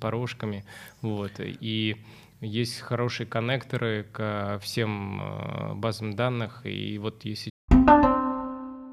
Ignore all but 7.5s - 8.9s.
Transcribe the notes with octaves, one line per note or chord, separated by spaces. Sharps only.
C4
D4
C4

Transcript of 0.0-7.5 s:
порожками, вот, и есть хорошие коннекторы ко всем э, базам данных, и вот, если